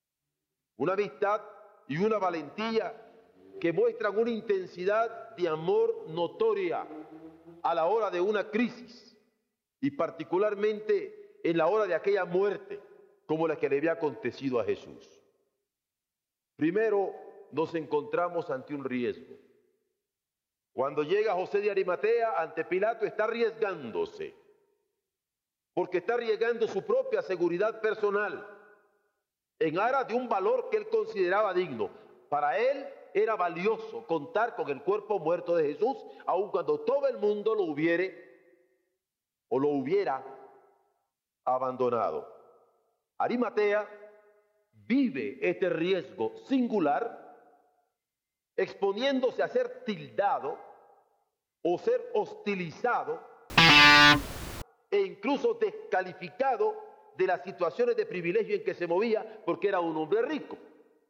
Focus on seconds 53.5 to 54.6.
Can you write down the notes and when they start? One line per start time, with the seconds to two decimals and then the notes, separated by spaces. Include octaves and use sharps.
53.58 E3
53.70 D3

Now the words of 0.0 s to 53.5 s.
Una amistad y una valentía que muestran una intensidad de amor notoria a la hora de una crisis y particularmente en la hora de aquella muerte como la que le había acontecido a Jesús. Primero nos encontramos ante un riesgo. Cuando llega José de Arimatea ante Pilato está arriesgándose, porque está arriesgando su propia seguridad personal en aras de un valor que él consideraba digno. Para él era valioso contar con el cuerpo muerto de Jesús, aun cuando todo el mundo lo hubiere o lo hubiera abandonado. Arimatea vive este riesgo singular exponiéndose a ser tildado o ser hostilizado